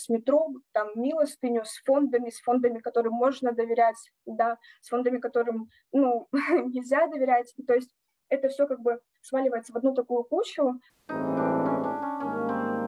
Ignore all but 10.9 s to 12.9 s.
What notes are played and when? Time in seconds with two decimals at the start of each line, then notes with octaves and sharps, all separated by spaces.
11.09 A1 G2 E3 G#3 C4 D#4
11.37 D4
11.65 C#4
11.84 D4
12.02 C#4
12.20 G#2 D#3 G3 A#3 C#4
12.49 C4